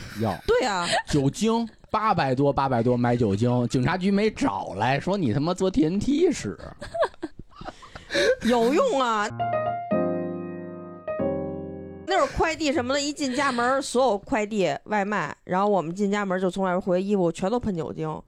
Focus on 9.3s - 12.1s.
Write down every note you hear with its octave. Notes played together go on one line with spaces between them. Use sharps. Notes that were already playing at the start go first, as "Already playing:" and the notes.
Already playing: A#2
F5
D#5
F5
G2 F3 C4 F4 D#5
D#5
F2 D#3 G3 C4 C#5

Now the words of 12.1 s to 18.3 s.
那会儿快递什么的，一进家门，所有快递外卖，然后我们进家门就从外边回衣服全都喷酒精，